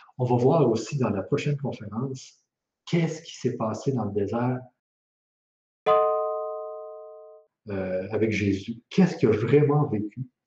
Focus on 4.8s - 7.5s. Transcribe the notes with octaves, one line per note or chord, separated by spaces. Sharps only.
A4 D#5 F#5 C6 D#6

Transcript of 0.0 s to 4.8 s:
On va voir aussi dans la prochaine conférence qu'est-ce qui s'est passé dans le désert